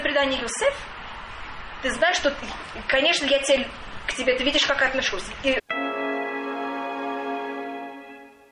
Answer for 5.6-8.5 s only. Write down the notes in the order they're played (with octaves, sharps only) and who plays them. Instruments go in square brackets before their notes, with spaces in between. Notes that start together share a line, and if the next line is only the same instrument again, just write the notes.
[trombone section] F3 A#3 [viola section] C#4 G#4 G#5 [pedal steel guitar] E5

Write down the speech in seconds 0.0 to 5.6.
предание Юсеф, ты знаешь, что, конечно, я тебе, к тебе, ты видишь, как я отношусь. И